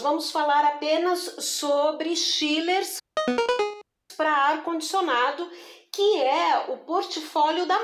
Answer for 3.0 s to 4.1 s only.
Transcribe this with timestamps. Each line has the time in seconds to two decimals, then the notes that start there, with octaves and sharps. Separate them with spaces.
3.17 D#5
3.28 B3
3.38 A#4
3.49 B4
3.59 G#4